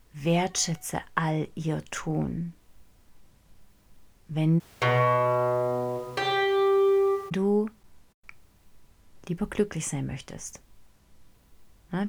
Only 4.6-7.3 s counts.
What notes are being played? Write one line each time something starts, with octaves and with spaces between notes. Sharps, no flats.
B2
G4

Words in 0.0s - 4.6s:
wertschätze all ihr Tun. Wenn